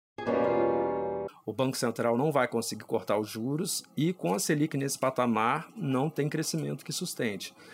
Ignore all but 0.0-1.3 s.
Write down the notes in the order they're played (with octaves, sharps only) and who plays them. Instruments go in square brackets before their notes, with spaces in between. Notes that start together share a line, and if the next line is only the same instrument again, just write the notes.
[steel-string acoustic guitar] G#4
E2 B2 G3 A#3 C#4 G4
F4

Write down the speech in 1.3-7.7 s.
o Banco Central não vai conseguir cortar os juros e com a Selic nesse patamar não tem crescimento que sustente.